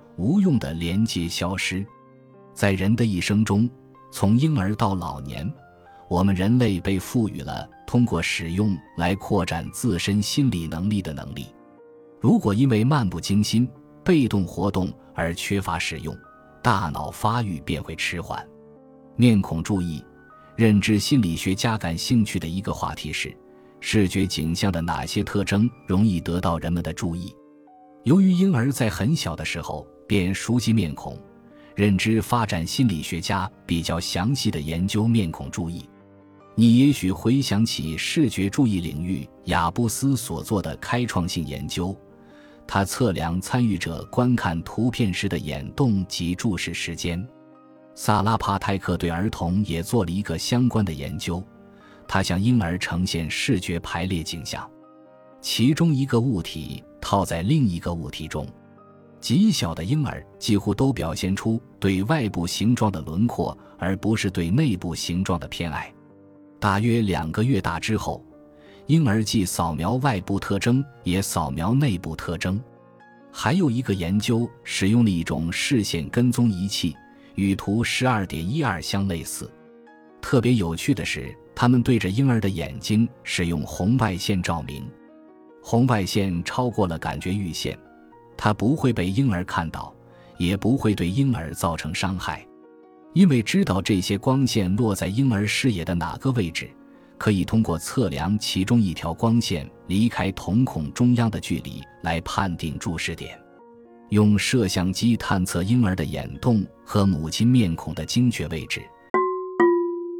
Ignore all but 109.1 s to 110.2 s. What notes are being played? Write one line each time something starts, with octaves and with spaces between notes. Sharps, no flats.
F#4
F4